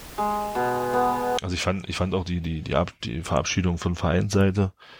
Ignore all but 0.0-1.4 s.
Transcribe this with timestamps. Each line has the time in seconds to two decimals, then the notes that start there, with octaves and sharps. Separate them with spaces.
0.18 G#3
0.55 B2
0.93 B3